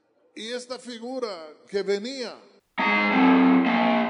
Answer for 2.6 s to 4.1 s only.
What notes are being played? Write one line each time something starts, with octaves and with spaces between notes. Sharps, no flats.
G#3 A#5
F#3 C4
F3 A#3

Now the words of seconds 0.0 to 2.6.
Y esta figura que venía